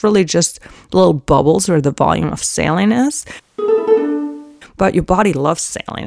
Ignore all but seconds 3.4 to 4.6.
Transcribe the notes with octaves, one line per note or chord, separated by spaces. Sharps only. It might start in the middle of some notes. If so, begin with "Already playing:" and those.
G#4
A4
E4
A4
D4